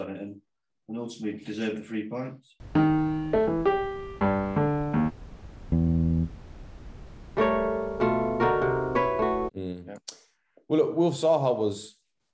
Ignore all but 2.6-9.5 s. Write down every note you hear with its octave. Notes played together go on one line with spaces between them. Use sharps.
D#3
A3
E3
G4
G2
D3
D#2
E2
G3 A3 A#4 C#5
B2 A3 F4
D3 D#4 F#4 A#4
C3
E4 B4 C#5
A3 F#4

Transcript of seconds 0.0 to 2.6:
on it, and and ultimately deserved the three points.